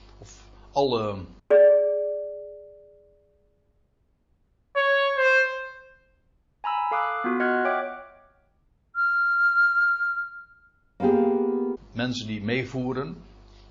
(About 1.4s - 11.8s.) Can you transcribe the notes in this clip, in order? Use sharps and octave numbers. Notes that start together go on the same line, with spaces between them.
G#4 D5
C#5
C5
G#5 A#5 B5 E6
A4 F5 D6 D#6 F#6
B3 F4 F#4
D#5 F#5 F6 F#6 G#6
C#5 E5 G5 D6
F6
A#3 B3 F4 G4 G#4